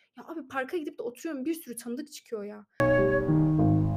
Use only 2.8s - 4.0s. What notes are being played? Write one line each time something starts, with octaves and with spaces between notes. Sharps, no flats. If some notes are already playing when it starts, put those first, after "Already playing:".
Already playing: B1 C#5
G3
D#3
G#1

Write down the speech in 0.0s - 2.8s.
Ya, abi parka gidip de oturuyorum, bir sürü tanıdık çıkıyor ya.